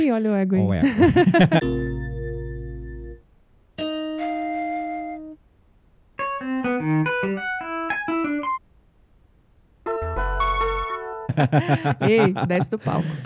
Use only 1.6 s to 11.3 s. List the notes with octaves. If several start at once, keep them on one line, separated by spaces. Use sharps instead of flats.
A1 A2 C3 F4 A#4 A6
D#4 D#5
F5
C#5
C4
B3
D#3
B4
G3
F#5
E4
G#5
E4
D4
C6
F4 A4 E5 E6
E2
F#1 B4 E5 F#5
C#6
A4
F#4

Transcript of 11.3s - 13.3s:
Ei, desce do palco.